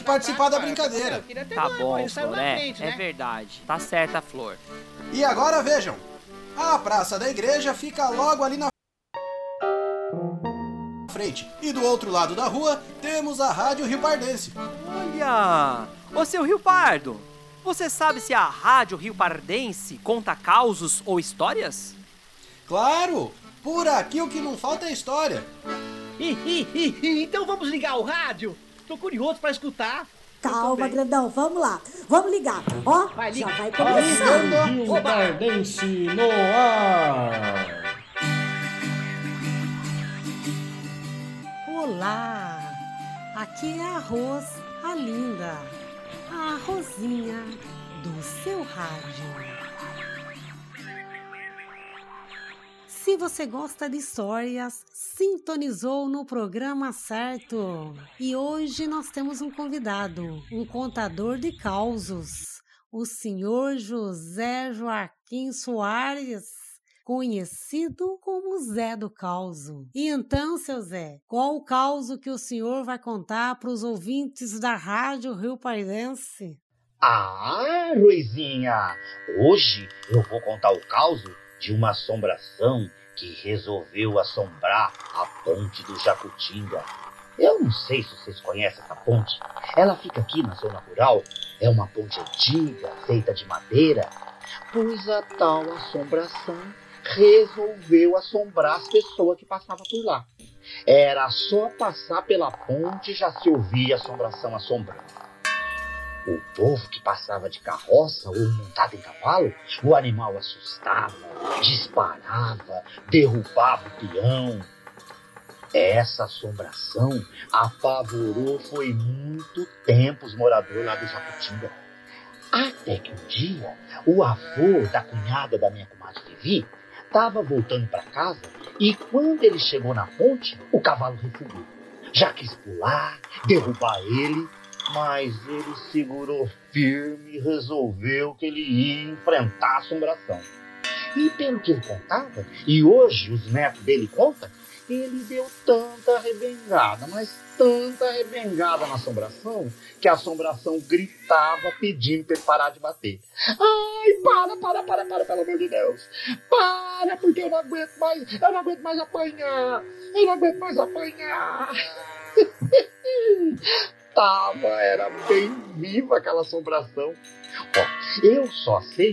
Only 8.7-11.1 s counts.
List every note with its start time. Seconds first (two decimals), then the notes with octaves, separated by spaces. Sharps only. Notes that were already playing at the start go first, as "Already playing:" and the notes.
9.14 C#5 A#5
9.61 G4 D#5 F5 G5 E6 F6
10.13 E3 F3
10.43 E2 A#3 A#5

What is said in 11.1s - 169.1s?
frente. E do outro lado da rua temos a Rádio Rio Pardense. Olha! Ô seu Rio Pardo, você sabe se a Rádio Rio Pardense conta causos ou histórias? Claro! Por aqui o que não falta é história. Então vamos ligar o rádio? Tô curioso pra escutar. Calma, grandão, vamos lá. Vamos ligar. Ó, Vai, já liga. vai começar. Rio Oba! Pardense no ar. Olá! Aqui é a Ros, a linda, a Rosinha do seu rádio. Se você gosta de histórias, sintonizou no programa certo. E hoje nós temos um convidado, um contador de causos, o senhor José Joaquim Soares conhecido como Zé do Causo. E então, seu Zé, qual o causo que o senhor vai contar para os ouvintes da Rádio Rio Pardense? Ah, Ruizinha! Hoje eu vou contar o caos de uma assombração que resolveu assombrar a ponte do Jacutinga. Eu não sei se vocês conhecem essa ponte. Ela fica aqui na zona rural. É uma ponte antiga, feita de madeira. Pois a tal assombração resolveu assombrar as pessoas que passavam por lá. Era só passar pela ponte já se ouvia assombração assombrando. O povo que passava de carroça ou montado em cavalo, o animal assustava, disparava, derrubava o peão. Essa assombração apavorou foi muito tempo os moradores lá do Jacutinga. Até que um dia, o avô da cunhada da minha comadre Vivi estava voltando para casa e quando ele chegou na ponte, o cavalo refugiu. Já quis pular, derrubar ele, mas ele segurou firme e resolveu que ele ia enfrentar a assombração. E pelo que ele contava, e hoje os netos dele contam, ele deu tanta arrebengada, mas tanta arrebengada na assombração, que a assombração gritava pedindo para ele parar de bater. Ai, para, para, para, para, pelo amor de Deus. Para, porque eu não aguento mais, eu não aguento mais apanhar. Eu não aguento mais apanhar. Tava, era bem viva aquela assombração. Ó, eu só sei